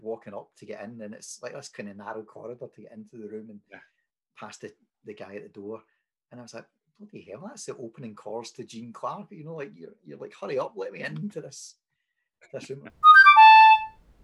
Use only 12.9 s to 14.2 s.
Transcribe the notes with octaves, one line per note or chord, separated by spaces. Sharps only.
D#6
G6
D6
A5